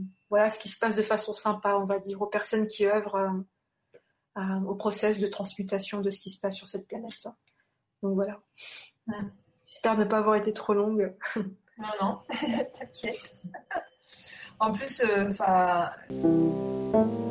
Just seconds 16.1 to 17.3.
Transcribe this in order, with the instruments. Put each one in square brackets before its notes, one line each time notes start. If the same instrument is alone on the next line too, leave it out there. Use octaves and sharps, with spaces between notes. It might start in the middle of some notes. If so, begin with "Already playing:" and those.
Already playing: [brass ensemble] C2 C3 G3
[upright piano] E3
[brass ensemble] A2 G3 A#3 [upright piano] A3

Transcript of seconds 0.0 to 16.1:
voilà ce qui se passe de façon sympa, on va dire, aux personnes qui œuvrent au process de transmutation de ce qui se passe sur cette planète. Donc voilà. J'espère ne pas avoir été trop longue. Non, non, t'inquiète. En plus, euh, enfin,